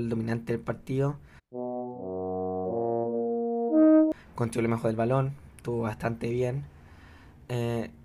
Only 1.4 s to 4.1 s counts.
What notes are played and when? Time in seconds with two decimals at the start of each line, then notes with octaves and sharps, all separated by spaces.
1.53 B2
1.95 F#2
2.68 A#2
3.05 A#3
3.70 D#4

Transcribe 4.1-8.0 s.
Controló mejor del balón. Estuvo bastante bien. Eh,